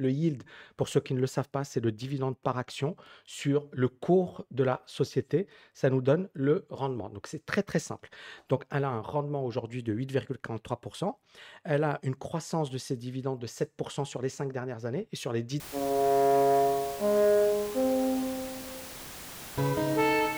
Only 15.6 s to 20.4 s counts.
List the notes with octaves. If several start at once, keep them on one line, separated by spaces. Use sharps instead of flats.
C#3
G#3
C4
C#3 B4
D#4
A4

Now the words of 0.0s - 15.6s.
Le yield, pour ceux qui ne le savent pas, c'est le dividende par action sur le cours de la société. Ça nous donne le rendement. Donc, c'est très, très simple. Donc, elle a un rendement aujourd'hui de 8,43%. Elle a une croissance de ses dividendes de 7% sur les 5 dernières années. Et sur les 10